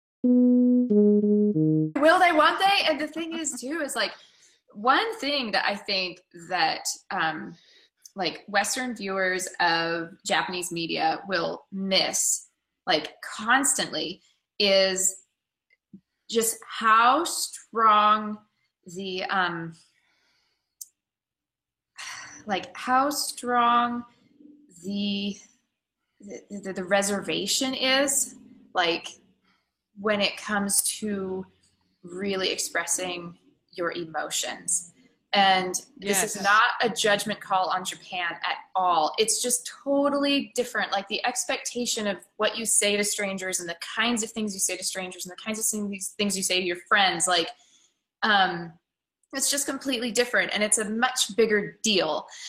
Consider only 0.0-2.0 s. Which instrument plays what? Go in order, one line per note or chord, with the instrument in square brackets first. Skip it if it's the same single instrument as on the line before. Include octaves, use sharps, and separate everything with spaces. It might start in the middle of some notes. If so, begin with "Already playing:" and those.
[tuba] B3
G#3
G#3
D#3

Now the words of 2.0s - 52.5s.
Will they? Won't they? And the thing is, too, is like one thing that I think that um, like Western viewers of Japanese media will miss like constantly is just how strong the um like how strong the the, the, the reservation is like when it comes to really expressing your emotions. And this Yes. is not a judgment call on japan at all. It's just totally different. Like the expectation of what you say to strangers and the kinds of things you say to strangers and the kinds of things, things you say to your friends like um it's just completely different and it's a much bigger deal.